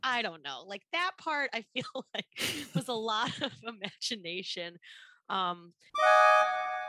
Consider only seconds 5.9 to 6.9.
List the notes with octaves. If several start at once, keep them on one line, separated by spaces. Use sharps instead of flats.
D#5 F#5 G#5 D6